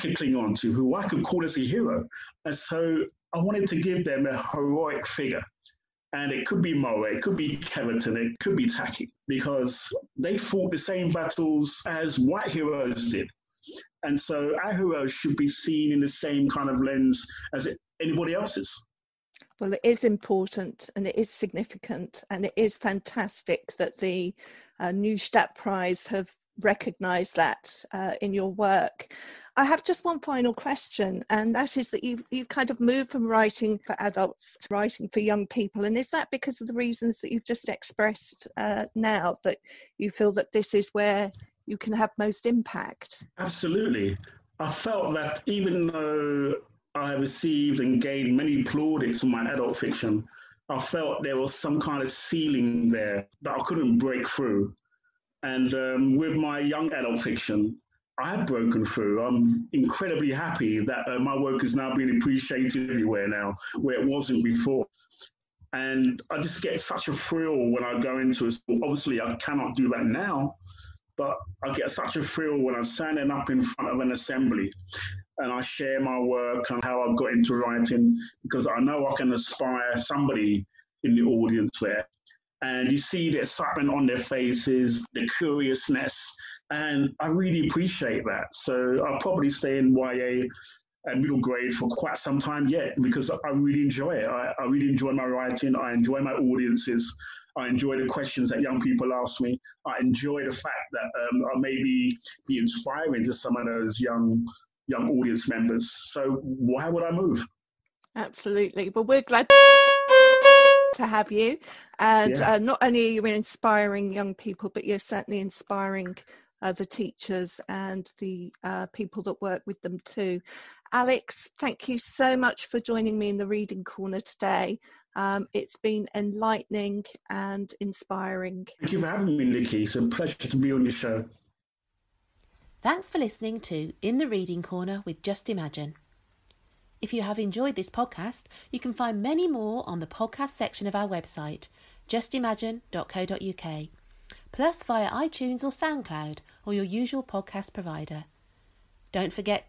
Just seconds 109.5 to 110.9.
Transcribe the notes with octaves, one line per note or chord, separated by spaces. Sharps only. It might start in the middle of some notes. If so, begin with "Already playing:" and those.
Already playing: C#5
C5
C#5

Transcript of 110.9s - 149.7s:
to have you. And yeah. uh, not only are you inspiring young people, but you're certainly inspiring uh, the teachers and the uh, people that work with them too. Alex, thank you so much for joining me in the Reading Corner today. Um, it's been enlightening and inspiring. Thank you for having me, Nikki. It's a pleasure to be on your show. Thanks for listening to In the Reading Corner with Just Imagine. If you have enjoyed this podcast, you can find many more on the podcast section of our website, justimagine.co.uk, plus via iTunes or SoundCloud or your usual podcast provider. Don't forget